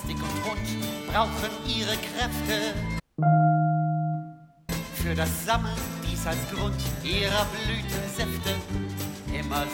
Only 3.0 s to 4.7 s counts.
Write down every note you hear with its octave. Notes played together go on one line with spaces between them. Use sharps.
D#3 F5